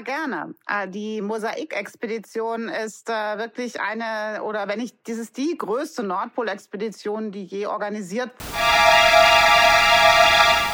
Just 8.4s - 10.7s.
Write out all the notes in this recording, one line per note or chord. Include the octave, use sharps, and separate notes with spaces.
E5 F5 G#5 A#5 D6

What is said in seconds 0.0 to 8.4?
gerne. Äh, die Mosaik-Expedition ist äh, wirklich eine, oder wenn ich, dieses die größte Nordpol-Expedition, die je organisiert